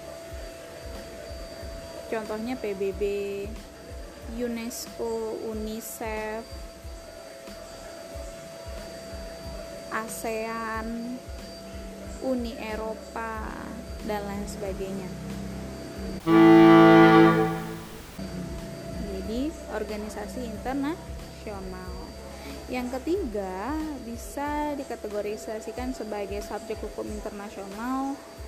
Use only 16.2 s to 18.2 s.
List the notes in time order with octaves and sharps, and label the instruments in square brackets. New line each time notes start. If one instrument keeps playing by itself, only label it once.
[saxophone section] A2 E3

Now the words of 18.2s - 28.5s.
di organisasi internasional. Yang ketiga, bisa dikategorisasikan sebagai subjek hukum internasional